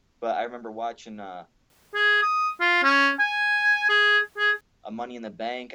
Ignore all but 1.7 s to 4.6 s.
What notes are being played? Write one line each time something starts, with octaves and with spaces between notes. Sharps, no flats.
G#4
D#6
F4
C#4
G#5
G#4
G#4